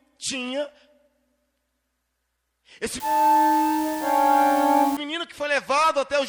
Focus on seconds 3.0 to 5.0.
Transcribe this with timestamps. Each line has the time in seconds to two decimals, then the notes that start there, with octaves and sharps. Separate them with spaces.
3.03 D#4 A5
4.01 C#4 D4 C#5 F5 G5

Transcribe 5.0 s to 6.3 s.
menino que foi levado até os